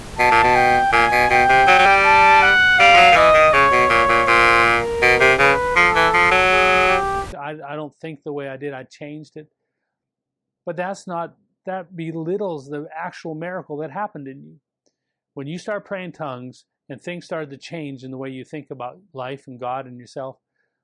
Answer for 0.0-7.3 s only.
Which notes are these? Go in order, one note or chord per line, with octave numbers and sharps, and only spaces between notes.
B2 A5
A#2
B2
G5
A#2 G#5
B2
B2 G5
C3
F#3
F#3
G3
A5
F#5
G3 F5
F3
F#3
D#3
E3 D#5
D#3
C#3 C#5
B2
A#2 C#5
A#2
A#2 C5
A#4
B2
C3
C#3 B4
F3 A4
E3
F3
F#3
G#4
G4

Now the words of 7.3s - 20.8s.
I, I don't think the way I did. I changed it. But that's not, that belittles the actual miracle that happened in you. When you start praying tongues and things started to change in the way you think about life and God and yourself,